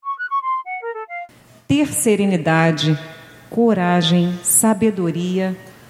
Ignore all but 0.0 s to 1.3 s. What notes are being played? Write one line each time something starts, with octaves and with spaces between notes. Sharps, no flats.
C#6
F#6
C#6
C6
F#5
A#4
A4
F5